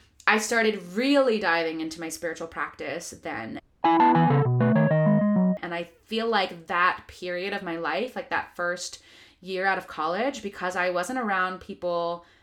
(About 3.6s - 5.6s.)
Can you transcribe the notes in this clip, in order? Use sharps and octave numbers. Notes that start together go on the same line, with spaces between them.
E4 G#5
B3 A5
E3 G#5
C#3 A4
B2
A3 B4
D#3 C#5
D#3 D#5
G#3
G#3
F#3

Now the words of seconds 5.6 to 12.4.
And I feel like that period of my life, like that first year out of college, because I wasn't around people